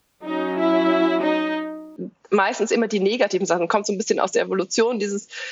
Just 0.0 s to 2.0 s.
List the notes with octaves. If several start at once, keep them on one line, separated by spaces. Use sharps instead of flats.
F#3 C#4 D#4
E4
D#4